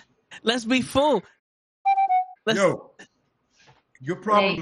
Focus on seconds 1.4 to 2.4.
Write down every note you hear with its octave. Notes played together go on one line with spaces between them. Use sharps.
G5
G5
F#5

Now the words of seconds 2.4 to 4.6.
Let's, Yo, your problem Hey.